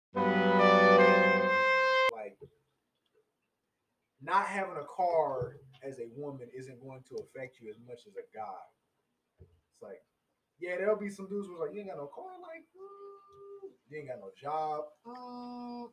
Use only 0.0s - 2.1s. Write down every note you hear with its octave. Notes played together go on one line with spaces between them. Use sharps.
G2 F#3 B3 B4
D5
C5
C5